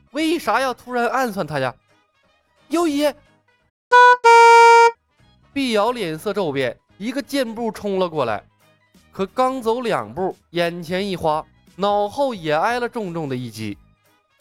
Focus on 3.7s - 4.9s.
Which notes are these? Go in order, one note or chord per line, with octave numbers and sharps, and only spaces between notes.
B4
A#4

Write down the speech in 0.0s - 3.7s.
为啥要突然暗算他呀？优姨，